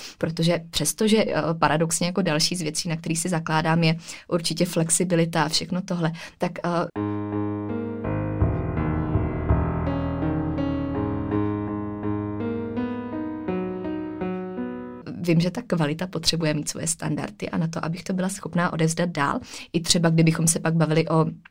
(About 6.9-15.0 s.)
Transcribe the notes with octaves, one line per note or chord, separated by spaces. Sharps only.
G#2
G#2
A#3
G#1
E1
D#2
E1
E1
C#4
D#3
C#4
G#2
G#2
G#2
G#2
A#3
B3
D#4
F#3
D#4
F#3
B3